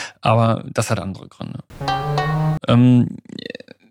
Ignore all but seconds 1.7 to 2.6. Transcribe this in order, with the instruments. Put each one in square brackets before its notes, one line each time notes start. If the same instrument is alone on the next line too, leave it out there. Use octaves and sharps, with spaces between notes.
[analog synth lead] C#3
[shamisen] G4
[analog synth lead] D3
[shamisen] F#4
[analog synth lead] D#3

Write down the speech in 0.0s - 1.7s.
Aber das hat andere Gründe.